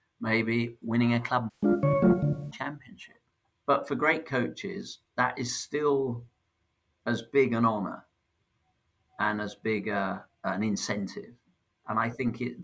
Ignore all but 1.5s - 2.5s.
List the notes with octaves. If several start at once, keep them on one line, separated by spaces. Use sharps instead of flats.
G#3 D4 F4
D3 C#5
F#3 A3 F4
D3